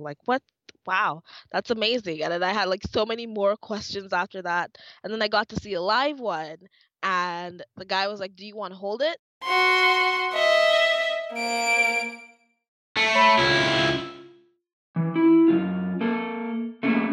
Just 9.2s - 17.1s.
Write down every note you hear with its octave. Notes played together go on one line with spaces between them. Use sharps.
F#4 C6
D#5 E5
A#3 D7
A3
C#5 B5
C#2 E4 F4
E3
E4
F#2 D#3 F4
A#3 A4
A3 A#3 C#4 F4 G#4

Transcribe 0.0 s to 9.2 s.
Like, what? Wow, that's amazing. And then I had like so many more questions after that. And then I got to see a live one. And the guy was like, Do you want to hold it?